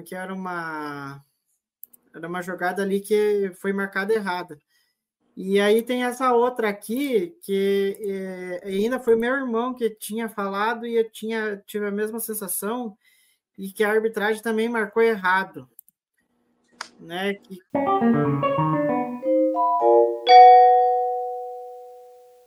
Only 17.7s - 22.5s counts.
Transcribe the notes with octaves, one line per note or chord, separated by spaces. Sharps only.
C#4
G4
A#3
D3
C#3
C#5
D#3
D4
B3
D#4 C5
F5 B5
F4 A#4 D5 G#5
B4 F#5 A#6